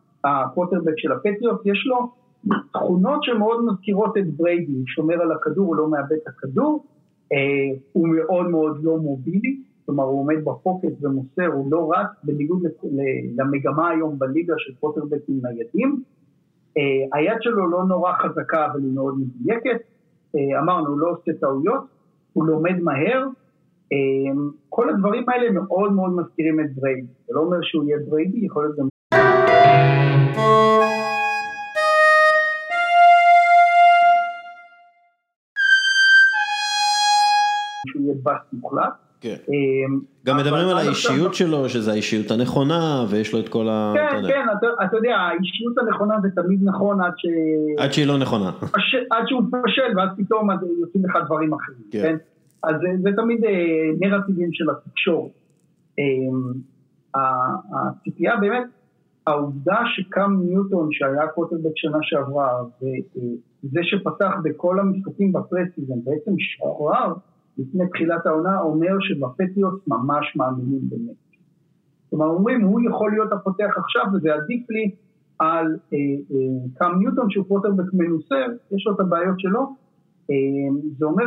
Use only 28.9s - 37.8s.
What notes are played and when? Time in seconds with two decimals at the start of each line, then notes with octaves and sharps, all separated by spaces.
29.12 E4 F#4 G4
29.48 B4 F5
29.64 C#3
30.34 A3
30.81 G#5
31.76 D#5
32.71 F5
35.58 G6
36.35 G#5